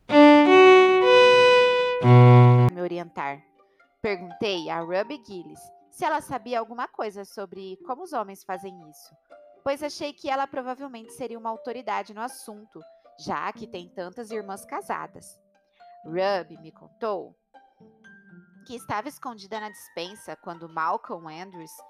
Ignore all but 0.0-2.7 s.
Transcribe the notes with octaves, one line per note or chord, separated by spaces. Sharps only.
D4
F#4
B4
B2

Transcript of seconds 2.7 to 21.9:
me orientar. Perguntei a Ruby Gillis se ela sabia alguma coisa sobre como os homens fazem isso, pois achei que ela provavelmente seria uma autoridade no assunto, já que tem tantas irmãs casadas. Ruby me contou que estava escondida na dispensa quando Malcolm Andrews